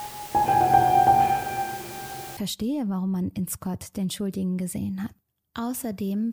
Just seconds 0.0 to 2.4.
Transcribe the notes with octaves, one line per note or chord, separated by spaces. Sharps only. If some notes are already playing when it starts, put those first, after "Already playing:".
Already playing: G#5
G#5
G5
F#5
G5
G5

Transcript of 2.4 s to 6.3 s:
verstehe, warum man in Scott den Schuldigen gesehen hat. Außerdem